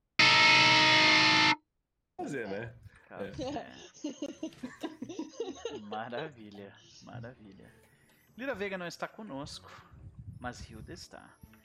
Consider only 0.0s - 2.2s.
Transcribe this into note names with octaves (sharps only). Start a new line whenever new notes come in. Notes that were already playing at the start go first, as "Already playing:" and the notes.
D#4 A4